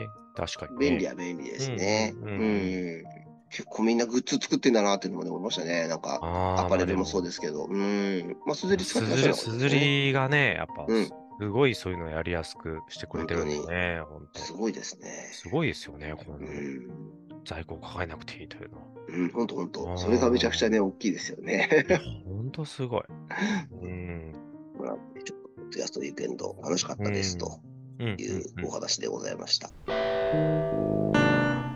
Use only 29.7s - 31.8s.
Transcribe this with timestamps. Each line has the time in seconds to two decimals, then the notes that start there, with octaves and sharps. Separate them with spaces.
29.88 G4 B4 E5
30.32 D#3
30.72 G#1
31.14 C3 A#3 D4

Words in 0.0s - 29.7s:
確かに、ね。便利は便利ですね。うん結構みんなグッズ作ってんだなっていうのもね思いましたね。なんか、アパレルもそうまですけど、うん。まあ、すずりってらっしゃるのかでもすずり、がね、やっぱ、うんすごいそういうのやりやすくしてくれてるんでね、本当すごいですね。すごいですよね、この、うん。在庫を抱えなくていいというのは。うん、ほんとほそれがめちゃくちゃね、大きいですよね。いや本当すごい。うん。まあちょっと、ポッドキャストウィークエンド楽しかったですとうんいううんお話でございました。